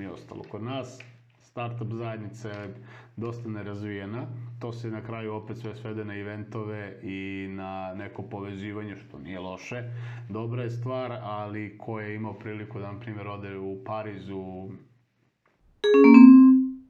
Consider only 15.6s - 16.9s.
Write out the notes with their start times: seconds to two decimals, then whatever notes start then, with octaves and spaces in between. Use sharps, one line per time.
15.84 G#4
15.94 C#4
16.04 A#3
16.14 C4